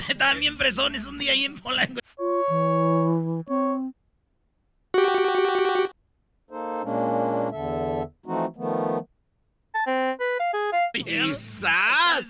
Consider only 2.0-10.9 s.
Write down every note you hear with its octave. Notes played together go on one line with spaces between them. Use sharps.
F4 C#5
E3
C4 C#5
F#4 G4
A#3 D#4 A4 C5
A#2 G#3 A#3 C#4 D4
E2 D3 A4 E5
E3 F3 A3 C4 D#4 F#4
D#3 F3 A3 B3
A5
C4
B4
F5
G#4
F5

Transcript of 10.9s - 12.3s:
¡Quizás!